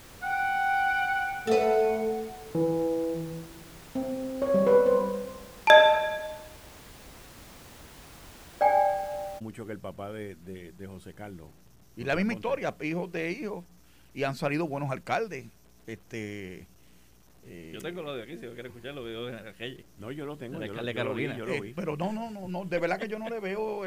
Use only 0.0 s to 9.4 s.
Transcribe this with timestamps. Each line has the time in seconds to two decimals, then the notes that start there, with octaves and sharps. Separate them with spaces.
0.23 F#5 G5
1.47 A3 A4 B4 F#5
2.55 E3
3.95 C4
4.42 C#5
4.54 G3
4.67 B4
4.86 C5
5.67 D#5 A5
8.61 D5 G5 G#5